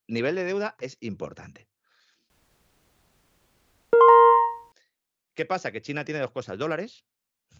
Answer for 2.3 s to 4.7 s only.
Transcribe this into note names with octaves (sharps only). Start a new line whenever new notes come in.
A#4
C6
A#5